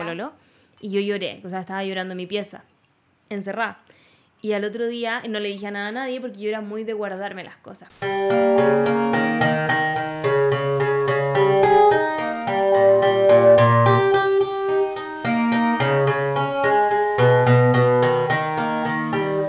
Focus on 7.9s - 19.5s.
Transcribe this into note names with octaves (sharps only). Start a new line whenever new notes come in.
G3
A#3
C#3
A#3
D#3
D#3
D#3
D#3
C#3
C#3
C#3
C#3
G3
G#4
D#4
A#3
G3
A#2
G3
A#2
A#2
G4
G4
G4
D#4
D#4
A#3
D#4
C#3
C#3
C#4
G#3
G#3
B2
B2
B2
D#3
D#3
A#3
D#3
G3